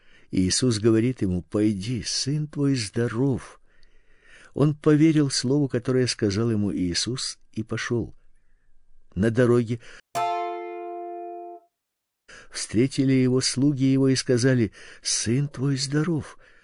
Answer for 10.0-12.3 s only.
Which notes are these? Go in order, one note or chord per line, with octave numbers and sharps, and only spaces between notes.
F4 A4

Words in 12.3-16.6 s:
встретили его слуги его и сказали: "Сын твой здоров".